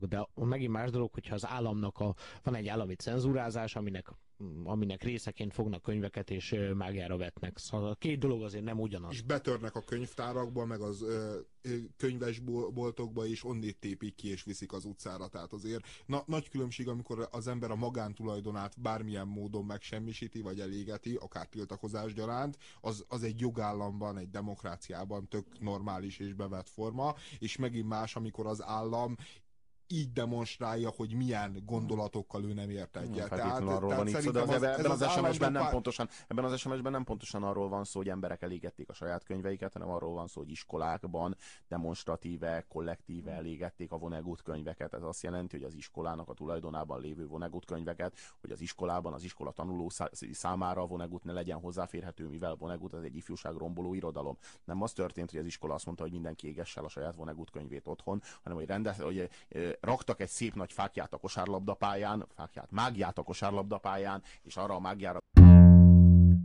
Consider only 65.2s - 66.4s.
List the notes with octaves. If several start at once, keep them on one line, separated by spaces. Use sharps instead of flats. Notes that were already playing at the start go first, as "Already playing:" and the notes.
F2